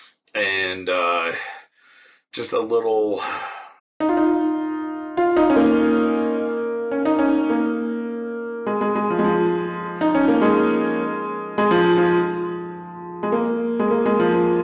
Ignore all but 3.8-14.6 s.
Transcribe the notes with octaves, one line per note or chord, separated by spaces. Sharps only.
D#4
F4
D#4
F4
D#4
C#4
A#3
C#4
D#4
C#4
A#3
G#3
G#3
G#3
F3
G#3
F3
D#4
C#4
A#3
G#3
G#3
F3
F3
G#3
A#3
G#3
A#3
G#3
F3
F3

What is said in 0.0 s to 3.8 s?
And uh, just a little